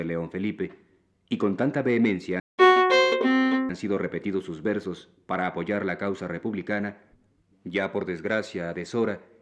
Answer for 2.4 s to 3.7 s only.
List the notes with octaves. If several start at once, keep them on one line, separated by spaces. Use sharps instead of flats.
F#4
C5
C4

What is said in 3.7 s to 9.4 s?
han sido repetidos sus versos para apoyar la causa republicana, ya por desgracia a deshora,